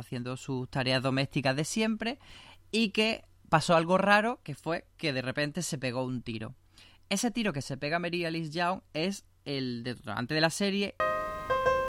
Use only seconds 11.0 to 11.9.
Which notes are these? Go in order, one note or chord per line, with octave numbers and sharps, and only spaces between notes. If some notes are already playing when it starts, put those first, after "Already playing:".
Already playing: C5 D#5
C5
C5